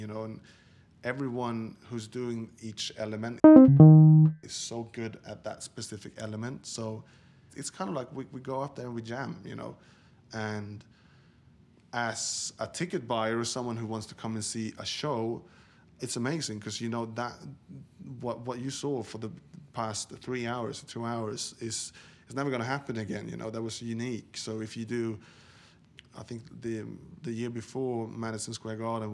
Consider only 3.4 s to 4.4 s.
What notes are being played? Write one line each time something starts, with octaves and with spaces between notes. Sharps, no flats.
D#4
C4
C#3
D#3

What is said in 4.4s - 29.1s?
is so good at that specific element. So it's kind of like we, we go up there and we jam, you know, and as a ticket buyer or someone who wants to come and see a show, it's amazing because you know that what what you saw for the past three hours, two hours is is never going to happen again. You know that was unique. So if you do, I think the the year before Madison Square Garden,